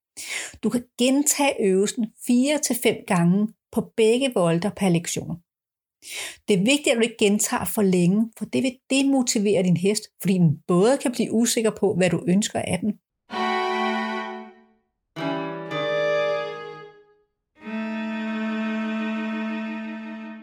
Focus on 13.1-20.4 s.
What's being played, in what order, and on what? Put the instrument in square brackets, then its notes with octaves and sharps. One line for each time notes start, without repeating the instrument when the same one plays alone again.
[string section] A3 F#4 G5 B5
[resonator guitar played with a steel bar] E3 G3 C#4
[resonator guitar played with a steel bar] D#3 [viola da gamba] G#4 [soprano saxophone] D5
[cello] A3 D#4